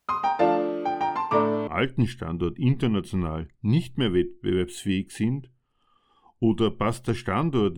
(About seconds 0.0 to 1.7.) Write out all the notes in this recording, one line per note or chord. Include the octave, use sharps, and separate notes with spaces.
C6 D#6
G5 A#5
F3 A3 D4 F5 A5
G5
G5 A#5
A5 C6
A2 A3 D4 A#5 D6